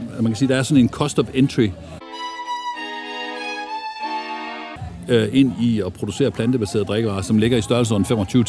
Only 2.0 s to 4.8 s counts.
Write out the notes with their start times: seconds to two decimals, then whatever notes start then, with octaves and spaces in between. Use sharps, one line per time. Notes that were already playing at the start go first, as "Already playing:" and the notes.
Already playing: C4 E4 A4
2.14 B5
2.45 B5
2.75 B3 D#4 G#4 A#5
3.06 A#5
3.37 G#5
3.67 A5
3.98 A#3 D#4 F#4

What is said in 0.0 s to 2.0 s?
man kan sige, der er sådan en cost of entry